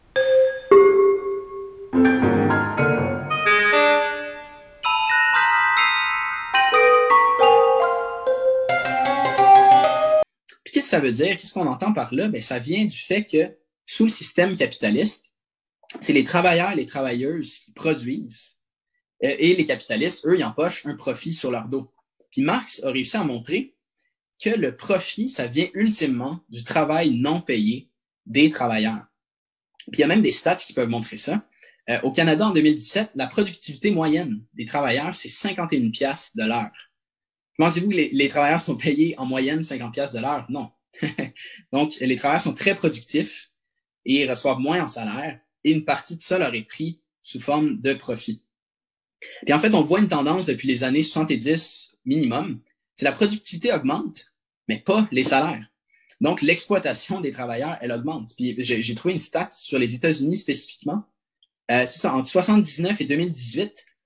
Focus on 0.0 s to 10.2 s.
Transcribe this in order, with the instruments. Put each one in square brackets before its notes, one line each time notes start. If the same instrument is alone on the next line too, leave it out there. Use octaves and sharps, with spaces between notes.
[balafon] C5
[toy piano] G4
[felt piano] F2 C4 A4
G6 A6 D7
E2 G#2 D#3 F#3 C#4
A5 A#5 C6 F6 G#6
D3 A#3 D4 F6 C#7 D#7
G1
[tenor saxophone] D#5
G#3
G#3
D4
[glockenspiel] A5 B5 E6 D#7 F#7
F#6 A#6 E7
A#5 C6 D#6 F6 G6 B6
E6 C7 C#7 D#7 F7
[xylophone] G5 C6 G6 A#6 D#7 F#7
A4 B4 D#6 A#6 D7
A#5 C#6 B6
A#4 C5 G5 G#5 D#6 F7
F5 C6 F6
C5
[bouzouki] F5
C4
C#4
C5
G4
G#5
D4
D#5